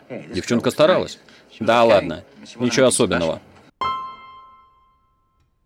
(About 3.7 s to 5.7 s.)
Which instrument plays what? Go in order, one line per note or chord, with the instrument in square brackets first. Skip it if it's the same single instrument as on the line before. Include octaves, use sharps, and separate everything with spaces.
[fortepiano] C6 E6